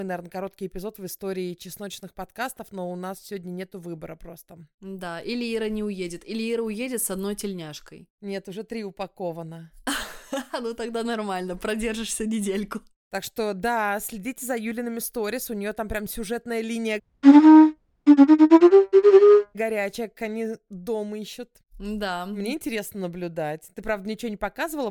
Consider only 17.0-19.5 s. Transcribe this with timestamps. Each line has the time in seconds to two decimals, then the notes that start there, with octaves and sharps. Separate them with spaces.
17.24 C#4
17.33 D4
17.42 D#4
18.07 D4
18.17 C#4
18.28 D#4
18.39 D#4
18.50 E4
18.61 F4
18.71 G4
18.93 G4
19.03 G#4
19.12 G4
19.20 G#4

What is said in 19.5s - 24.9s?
горячая, как они дом ищут. Да. Мне интересно наблюдать. Ты, правда, ничего не показывала